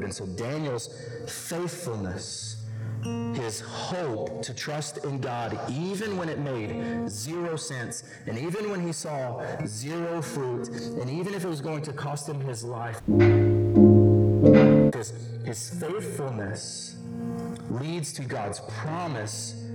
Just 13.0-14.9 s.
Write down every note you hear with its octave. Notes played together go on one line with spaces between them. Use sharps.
G#2 G#3 D4 F4
G#2 G#3 D4 F4
D3 A3 C4